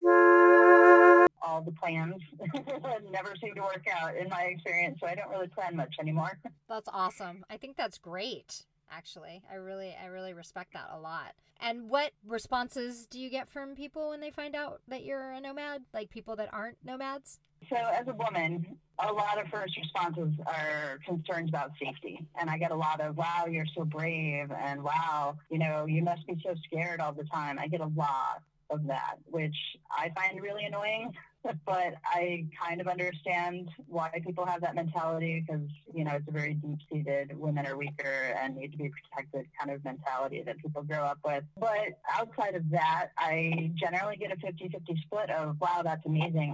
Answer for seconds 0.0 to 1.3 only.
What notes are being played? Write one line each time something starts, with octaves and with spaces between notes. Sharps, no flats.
F4 A4 C#5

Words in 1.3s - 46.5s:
all the plans never seem to work out in my experience. So I don't really plan much anymore. That's awesome. I think that's great. Actually, I really, I really respect that a lot. And what responses do you get from people when they find out that you're a nomad? Like people that aren't nomads? So as a woman, a lot of first responses are concerns about safety. And I get a lot of, wow, you're so brave. And wow, you know, you must be so scared all the time. I get a lot of that, which I find really annoying. But I kind of understand why people have that mentality because, you know, it's a very deep seated women are weaker and need to be protected kind of mentality that people grow up with. But outside of that, I generally get a 50 50 split of, wow, that's amazing.